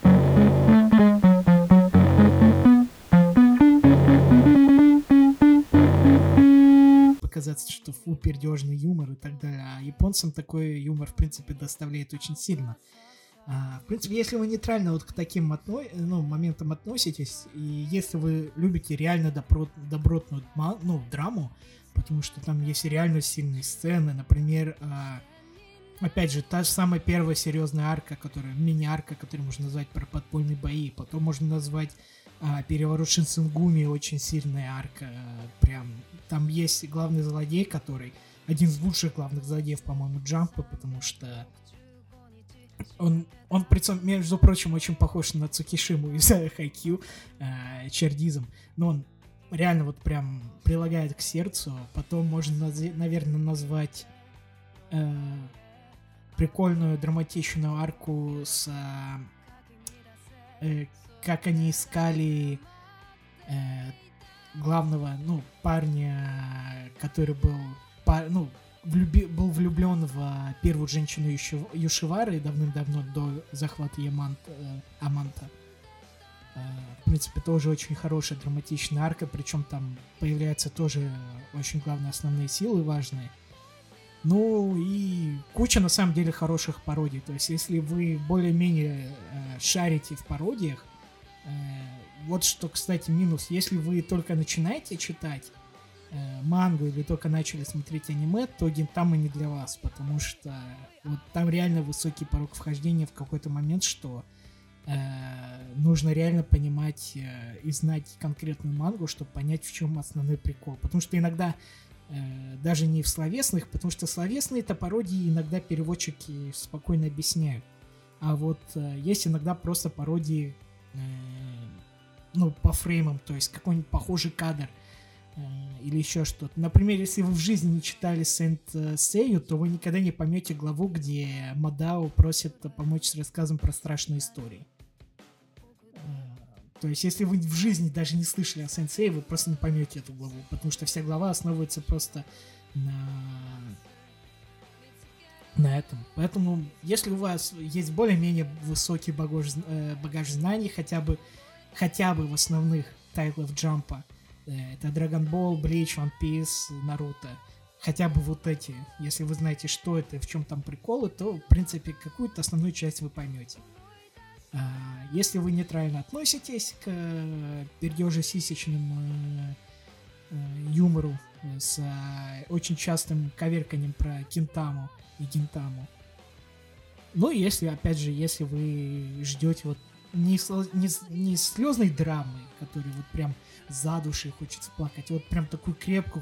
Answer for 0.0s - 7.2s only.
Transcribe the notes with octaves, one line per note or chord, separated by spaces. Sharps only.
F2 C#3 F#3
G#3
A3
A3
G#3
F#3
F3
F#3
F#2 C#3 F#3
G#3
A3
B3
F3
B3
D4
F2 C#3 C#4
C#4
B3
D4
C#4
C#4
D4
C#4
D4
F#2 D3 D4
C#4
C#4